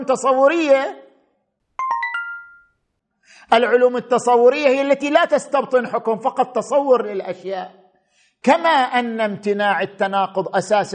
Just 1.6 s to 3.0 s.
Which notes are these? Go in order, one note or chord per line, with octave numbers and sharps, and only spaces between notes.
C6
A#5
B6
F6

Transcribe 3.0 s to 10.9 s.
العلوم التصورية هي التي لا تستبطن حكم فقط تصور للأشياء. كما أن امتناع التناقض أساس